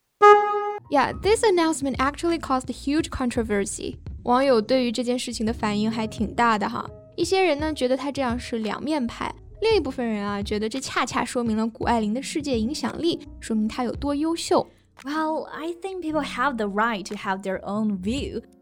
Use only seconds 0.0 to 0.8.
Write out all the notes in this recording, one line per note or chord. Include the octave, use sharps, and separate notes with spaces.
G#4